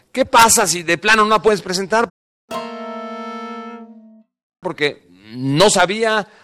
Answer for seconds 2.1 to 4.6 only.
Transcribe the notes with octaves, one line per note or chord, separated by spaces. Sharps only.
A3 A#3 A4 D#5 E5 A#5 C6